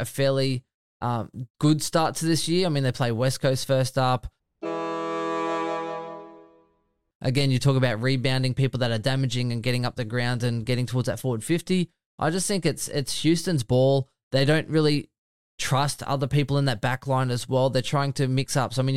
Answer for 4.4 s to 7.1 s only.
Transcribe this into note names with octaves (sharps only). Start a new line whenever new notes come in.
E3 G#3 E4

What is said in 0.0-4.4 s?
a fairly um, good start to this year. I mean, they play West Coast first up.